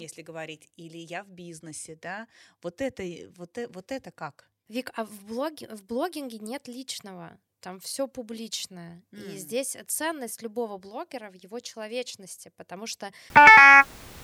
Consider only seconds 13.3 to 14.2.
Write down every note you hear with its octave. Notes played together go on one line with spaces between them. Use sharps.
D4
A4
C#4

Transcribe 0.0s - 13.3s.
если говорить, или я в бизнесе, да, вот это, вот, э, вот это как? Вик, а в, блоге, в блогинге нет личного там все публичное. Mm. И здесь ценность любого блогера в его человечности, потому что